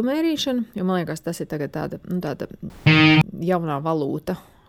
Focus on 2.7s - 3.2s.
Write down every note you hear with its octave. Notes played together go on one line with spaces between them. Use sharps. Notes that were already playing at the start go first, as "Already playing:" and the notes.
D#3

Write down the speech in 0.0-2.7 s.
mērīšana. Jo man liekas, tas ir tāda, nu, tāda